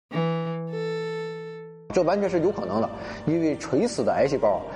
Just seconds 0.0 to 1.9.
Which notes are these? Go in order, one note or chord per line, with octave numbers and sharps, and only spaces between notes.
E3
A4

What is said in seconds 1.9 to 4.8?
这完全是有可能的，因为垂死的癌细胞